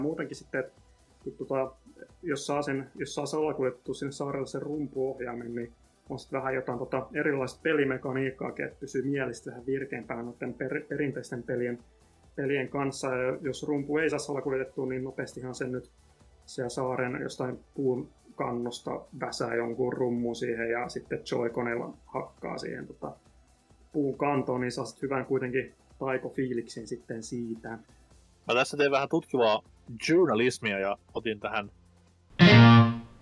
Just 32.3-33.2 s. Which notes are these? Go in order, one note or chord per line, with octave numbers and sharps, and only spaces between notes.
F3
G#3
A#2